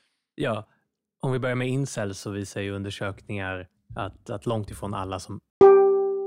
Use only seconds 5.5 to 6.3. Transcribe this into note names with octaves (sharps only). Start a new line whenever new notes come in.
G4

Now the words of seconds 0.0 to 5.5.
Ja, om vi börjar med incel så visar ju undersökningar att, att långt ifrån alla som